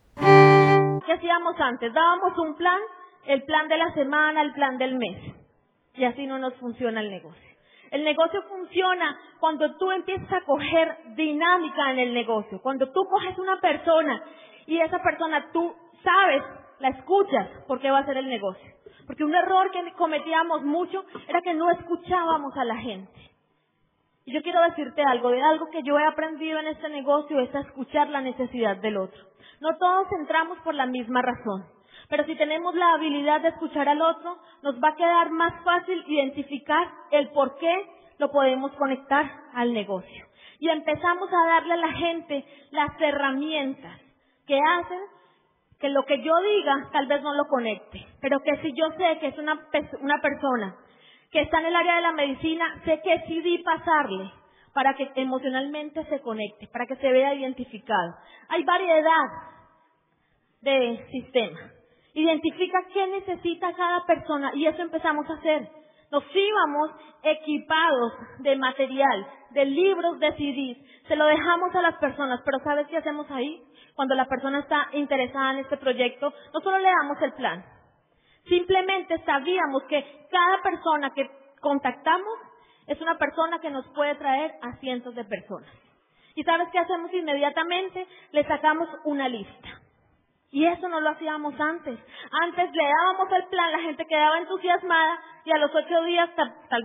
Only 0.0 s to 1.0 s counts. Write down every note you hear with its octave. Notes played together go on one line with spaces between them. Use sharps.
D3 G4